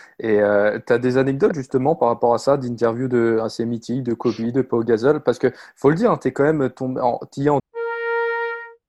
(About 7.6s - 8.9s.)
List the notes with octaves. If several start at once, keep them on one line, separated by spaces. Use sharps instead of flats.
A#4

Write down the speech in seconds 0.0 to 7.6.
Et euh, tu as des anecdotes justement par rapport à ça, d'interviews de assez mythiques, de Kobe, de Paul Gasol? Parce que faut le dire, hein, tu es quand même tombé en, y es en